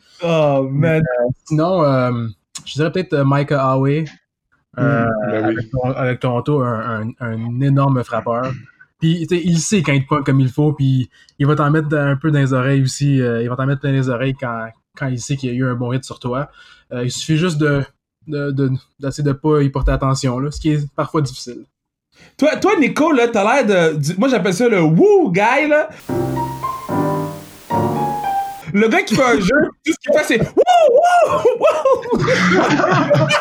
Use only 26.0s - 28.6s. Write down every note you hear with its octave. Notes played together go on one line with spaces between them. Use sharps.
C2 C3 F3
A#5
C6
G2 D#3 G3 B3 D4
D2 D3 F3 A#3 C#4 A#5
G#5
G5